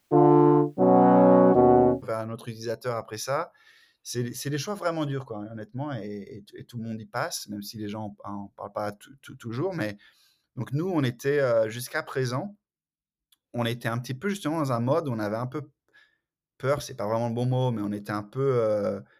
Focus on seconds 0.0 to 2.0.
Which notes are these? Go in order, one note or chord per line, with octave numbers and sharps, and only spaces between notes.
D3 F4
B2 F#3 C#4 F#4
D#2 B2 C#4 F#4